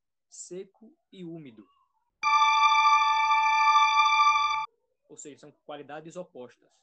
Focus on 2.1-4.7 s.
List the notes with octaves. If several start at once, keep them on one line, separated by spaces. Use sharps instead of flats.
A5 D6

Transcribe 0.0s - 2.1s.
seco e úmido.